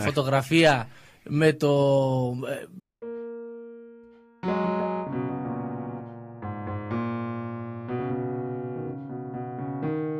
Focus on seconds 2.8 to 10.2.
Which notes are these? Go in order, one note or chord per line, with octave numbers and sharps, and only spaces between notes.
A#3
F#3
G#3
F#3
G#3
C#3
B2
B2
A#2
G#2
G#2
A#2
B2
C#3
B2
D#3
C#3
B2
B2
C#3
D#3